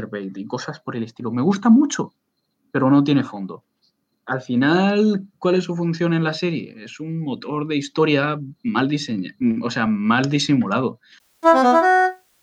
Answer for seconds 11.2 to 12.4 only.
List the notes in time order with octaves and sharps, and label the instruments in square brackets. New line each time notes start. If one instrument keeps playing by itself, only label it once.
[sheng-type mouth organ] E4
C4
B3
E4
F#4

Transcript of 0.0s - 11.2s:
bait y cosas por el estilo. Me gusta mucho, pero no tiene fondo. Al final, ¿cuál es su función en la serie? Es un motor de historia mal diseñado, o sea, mal disimulado.